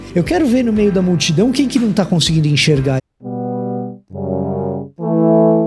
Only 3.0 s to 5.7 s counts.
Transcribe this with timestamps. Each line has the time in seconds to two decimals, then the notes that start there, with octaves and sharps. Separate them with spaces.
3.23 B2 G3 B3
4.11 F#2 C#3 G3
4.99 E3 A3 E4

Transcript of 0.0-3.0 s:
Eu quero ver no meio da multidão quem que não tá conseguindo enxergar.